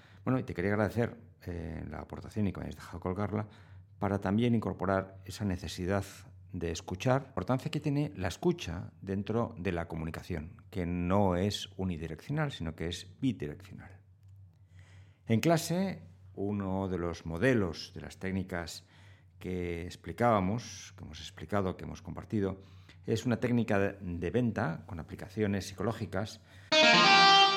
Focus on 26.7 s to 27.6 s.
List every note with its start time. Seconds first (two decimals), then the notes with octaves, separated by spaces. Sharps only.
26.72 D#4
26.83 A#3
26.93 F3
27.04 G4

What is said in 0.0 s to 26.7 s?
Bueno, y te quería agradecer eh, la aportación y que me hayas dejado colgarla para también incorporar esa necesidad de escuchar, la importancia que tiene la escucha dentro de la comunicación, que no es unidireccional, sino que es bidireccional. En clase, uno de los modelos de las técnicas que explicábamos, que hemos explicado, que hemos compartido, es una técnica de venta con aplicaciones psicológicas